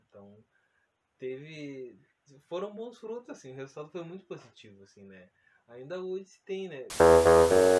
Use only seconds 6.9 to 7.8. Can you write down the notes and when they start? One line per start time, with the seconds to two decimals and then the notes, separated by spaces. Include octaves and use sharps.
6.99 E2
7.25 E2
7.51 F#2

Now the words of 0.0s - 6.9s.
Então, teve. Foram bons frutos, assim, o resultado foi muito positivo, assim, né? Ainda hoje se tem, né?